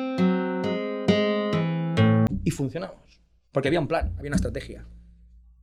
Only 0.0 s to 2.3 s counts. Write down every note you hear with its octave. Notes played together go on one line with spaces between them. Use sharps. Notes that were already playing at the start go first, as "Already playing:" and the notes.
Already playing: C4
F#3
G#3
G#3
E3
A2